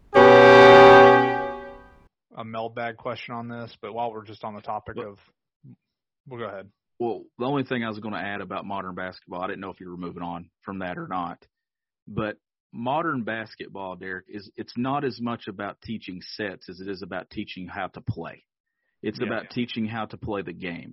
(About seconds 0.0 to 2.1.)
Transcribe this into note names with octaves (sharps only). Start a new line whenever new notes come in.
B2 B3 C#4 G4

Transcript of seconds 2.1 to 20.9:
a meld bag question on this, but while we're just on the topic of well, go ahead. Well, the only thing I was going to add about modern basketball, I didn't know if you were moving on from that or not, but modern basketball, Derek, is it's not as much about teaching sets as it is about teaching how to play. It's yeah, about yeah. teaching how to play the game.